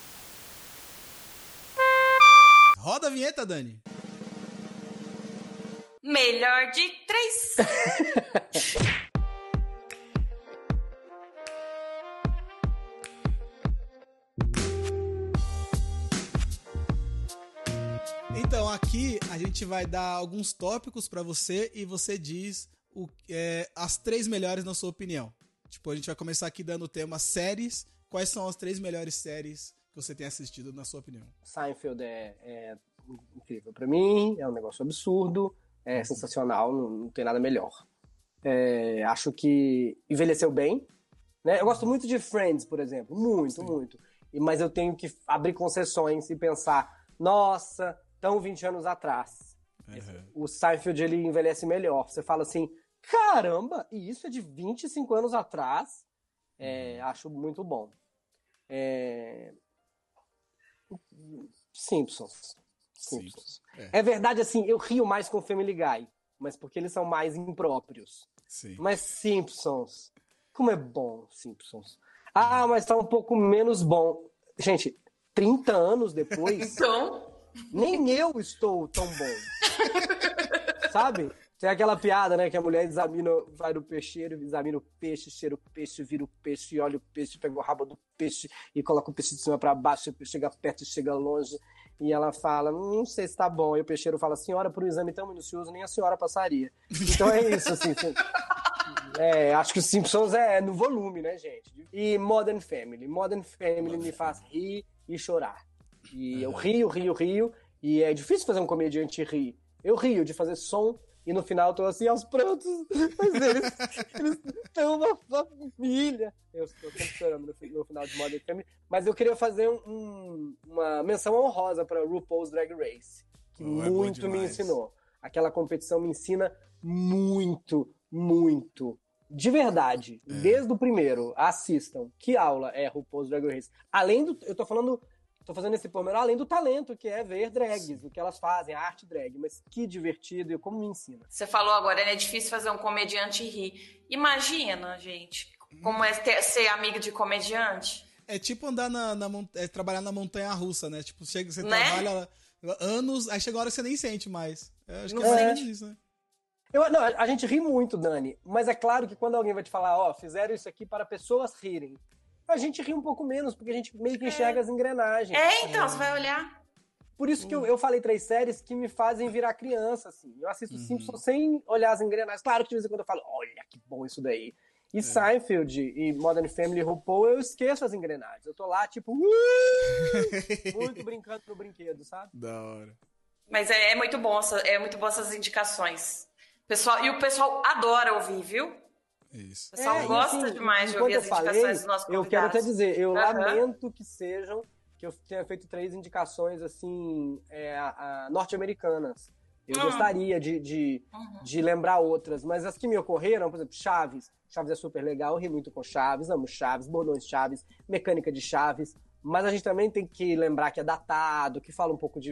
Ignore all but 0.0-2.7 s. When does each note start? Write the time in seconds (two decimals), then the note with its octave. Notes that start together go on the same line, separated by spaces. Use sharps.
1.79 C5
2.20 D6